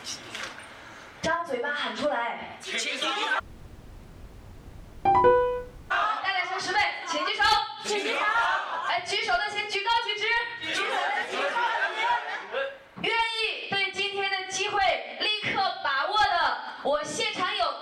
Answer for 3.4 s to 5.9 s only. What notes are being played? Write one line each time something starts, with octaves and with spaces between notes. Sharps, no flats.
G5
B5
B4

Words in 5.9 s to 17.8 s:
再来声十倍，请举手，请举手，来举手。的请举高举直，举手的举高举直，愿意对今天的机会立刻把握的，我现场有